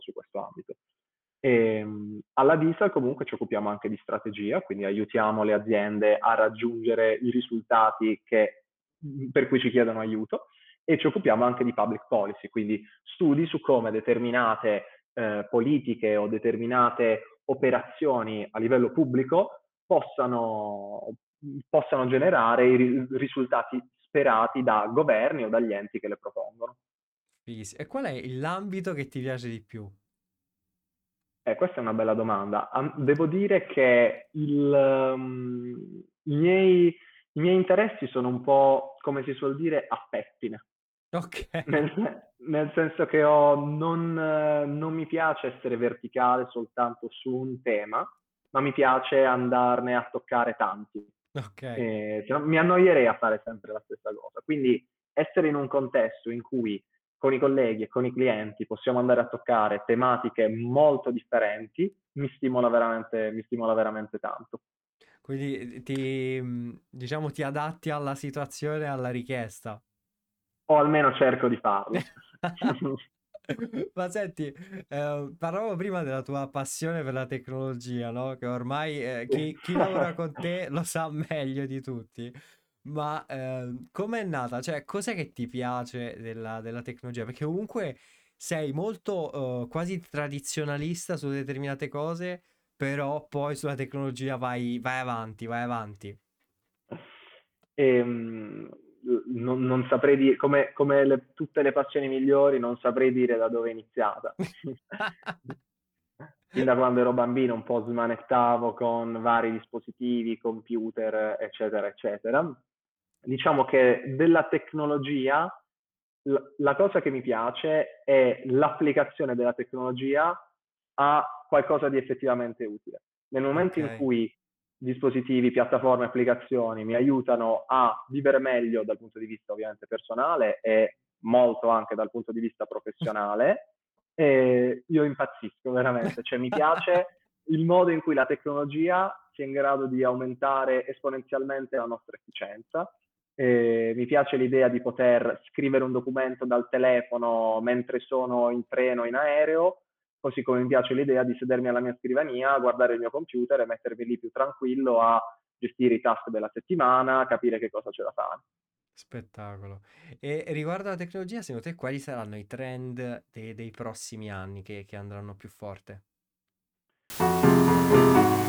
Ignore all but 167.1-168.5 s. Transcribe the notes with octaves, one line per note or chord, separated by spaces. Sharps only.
F2 F#4
C3 F3 G#3
F2
C3 F3 G#3
G#2 F#4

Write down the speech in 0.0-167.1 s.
su questo ambito. E, ehm, alla Diesel comunque ci occupiamo anche di strategia, quindi aiutiamo le aziende a raggiungere i risultati che, per cui ci chiedono aiuto e ci occupiamo anche di public policy, quindi studi su come determinate eh, politiche o determinate operazioni a livello pubblico possano, possano generare i risultati sperati da governi o dagli enti che le propongono. E qual è l'ambito che ti piace di più? Eh, questa è una bella domanda. devo dire che il, um, i, miei, i, miei, interessi sono un po', come si suol dire, a pettine. Ok. Nel, nel senso che ho, non, non mi piace essere verticale soltanto su un tema, ma mi piace andarne a toccare tanti. Ok. Eh, mi annoierei a fare sempre la stessa cosa. Quindi essere in un contesto in cui con i colleghi e con i clienti possiamo andare a toccare tematiche molto differenti mi stimola veramente, mi stimola veramente tanto. Quindi ti, diciamo, ti adatti alla situazione, alla richiesta. O almeno cerco di farlo. Ma senti, eh, parlavo prima della tua passione per la tecnologia, no? Che ormai eh, chi, chi lavora con te lo sa meglio di tutti. Ma eh, com'è nata? Cioè, cos'è che ti piace della, della tecnologia? Perché comunque sei molto uh, quasi tradizionalista su determinate cose, però poi sulla tecnologia vai, vai avanti, vai avanti. E, um, non, non, saprei dire, come, come le, tutte le passioni migliori, non saprei dire da dove è iniziata. Fin da quando ero bambino un po' smanettavo con vari dispositivi, computer, eccetera, eccetera. Diciamo che della tecnologia la cosa che mi piace è l'applicazione della tecnologia a qualcosa di effettivamente utile. Nel momento okay. in cui dispositivi, piattaforme, applicazioni mi aiutano a vivere meglio dal punto di vista ovviamente personale e molto anche dal punto di vista professionale, eh, io impazzisco veramente, cioè mi piace il modo in cui la tecnologia sia in grado di aumentare esponenzialmente la nostra efficienza, eh, mi piace l'idea di poter scrivere un documento dal telefono mentre sono in treno o in aereo, così come mi piace l'idea di sedermi alla mia scrivania, guardare il mio computer e mettermi lì più tranquillo a gestire i task della settimana, capire che cosa c'è da fare. Spettacolo. E riguardo alla tecnologia, secondo te quali saranno i trend dei, dei prossimi anni che, che andranno più forte?